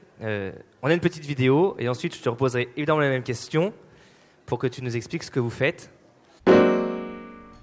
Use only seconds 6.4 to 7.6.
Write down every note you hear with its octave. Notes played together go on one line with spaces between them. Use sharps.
F#3 G#3 A#3 C4 D4 F#4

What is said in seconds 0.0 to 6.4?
Euh, on a une petite vidéo et ensuite, je te reposerai évidemment la même question pour que tu nous expliques ce que vous faites.